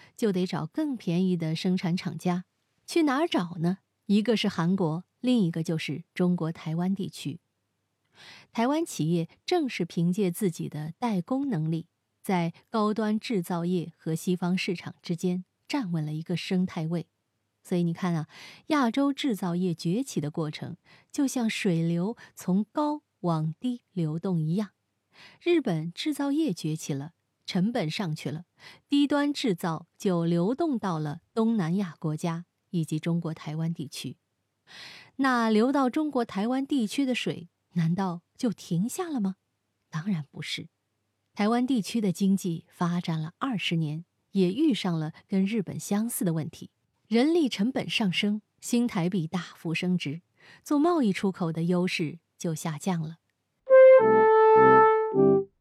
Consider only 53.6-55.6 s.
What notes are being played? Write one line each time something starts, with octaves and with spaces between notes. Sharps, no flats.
C5
C2 C3 A3 A4
C2 C3 A3
G2 D3 G3 C4 E4 G4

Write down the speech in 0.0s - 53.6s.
就得找更便宜的生产厂家。去哪儿找呢？一个是韩国，另一个就是中国台湾地区。台湾企业正是凭借自己的代工能力，在高端制造业和西方市场之间站稳了一个生态位。所以你看啊，亚洲制造业崛起的过程就像水流从高往低流动一样。日本制造业崛起了，成本上去了，低端制造就流动到了东南亚国家以及中国台湾地区。那流到中国台湾地区的水，难道就停下了吗？当然不是。台湾地区的经济发展了二十年，也遇上了跟日本相似的问题：人力成本上升，新台币大幅升值，做贸易出口的优势就下降了。